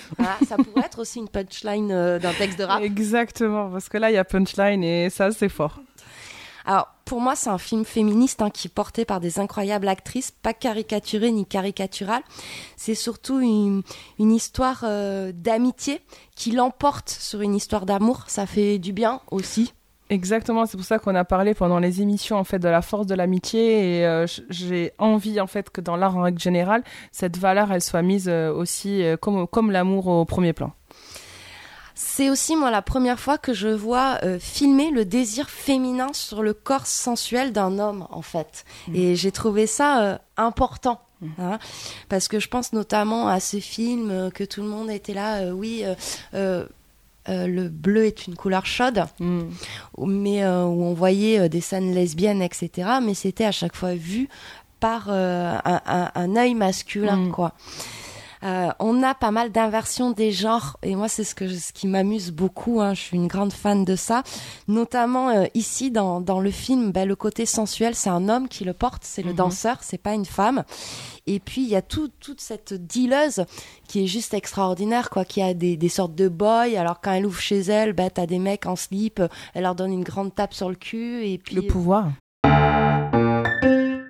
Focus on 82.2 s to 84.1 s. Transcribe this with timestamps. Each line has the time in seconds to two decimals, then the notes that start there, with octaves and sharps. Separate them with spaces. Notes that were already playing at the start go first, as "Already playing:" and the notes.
82.44 D2
83.13 A#2
83.45 A6
83.62 C4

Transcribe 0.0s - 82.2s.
Voilà, ça pourrait être aussi une punchline euh, d'un texte de rap. exactement parce que là il y a punchline et ça c'est fort Alors, pour moi, c'est un film féministe hein, qui est porté par des incroyables actrices, pas caricaturées ni caricaturales. C'est surtout une, histoire euh, d'amitié qui l'emporte sur une histoire d'amour. Ça fait du bien aussi. Exactement, c'est pour ça qu'on a parlé pendant les émissions en fait de la force de l'amitié et euh, j'ai envie en fait que dans l'art en règle générale, cette valeur elle soit mise euh, aussi comme comme l'amour au premier plan. C'est aussi moi la première fois que je vois euh, filmer le désir féminin sur le corps sensuel d'un homme en fait. Et j'ai trouvé ça euh, important. hein, parce que je pense notamment à ce film euh, que tout le monde était là, oui, le bleu est une couleur chaude, Mm. où- mais où on voyait des scènes lesbiennes, etc. Mais c'était à chaque fois vu par un, un, un œil masculin, Mm. quoi. Euh, on a pas mal d'inversions des genres et moi c'est ce que ce qui m'amuse beaucoup. Hein, je suis une grande fan de ça, notamment euh, ici dans, dans le film. Ben, le côté sensuel, c'est un homme qui le porte, c'est le Mhm. danseur, c'est pas une femme. Et puis il y a tout, toute cette dealeuse qui est juste extraordinaire, quoi, qui a des, des sortes de boys. Alors quand elle ouvre chez elle, ben t'as des mecs en slip, euh, elle leur donne une grande tape sur le cul et puis Le pouvoir.